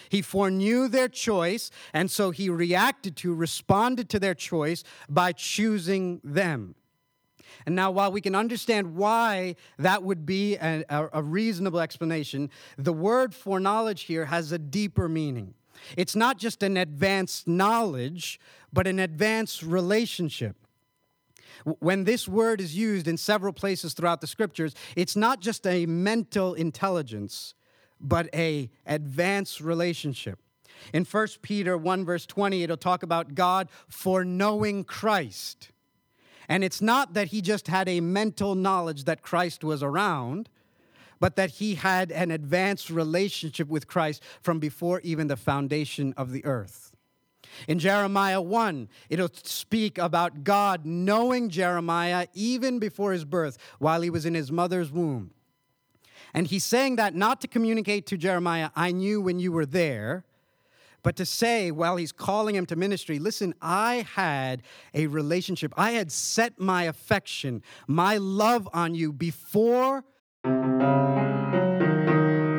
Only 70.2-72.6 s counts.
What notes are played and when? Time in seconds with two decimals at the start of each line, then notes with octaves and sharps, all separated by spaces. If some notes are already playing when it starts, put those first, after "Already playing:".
70.44 C3
70.62 C3
70.80 C#3
71.16 G#3
71.53 F#3
71.80 D#3
72.07 D#3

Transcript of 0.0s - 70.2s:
He foreknew their choice, and so he reacted to, responded to their choice by choosing them. And now, while we can understand why that would be a, a, reasonable explanation, the word foreknowledge here has a deeper meaning. It's not just an advanced knowledge, but an advanced relationship. When this word is used in several places throughout the scriptures, it's not just a mental intelligence, but a advanced relationship. In 1 Peter 1 verse 20 it'll talk about God foreknowing Christ. And it's not that he just had a mental knowledge that Christ was around, but that he had an advanced relationship with Christ from before even the foundation of the earth. In Jeremiah 1, it'll speak about God knowing Jeremiah even before his birth, while he was in his mother's womb. And he's saying that not to communicate to Jeremiah, I knew when you were there, but to say, while he's calling him to ministry, listen, I had a relationship. I had set my affection, my love on you before